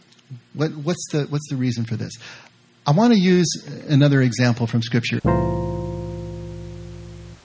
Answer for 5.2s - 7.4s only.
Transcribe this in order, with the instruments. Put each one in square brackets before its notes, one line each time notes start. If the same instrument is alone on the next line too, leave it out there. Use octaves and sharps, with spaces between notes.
[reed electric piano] C2 A2 E3 F4 C5 A#5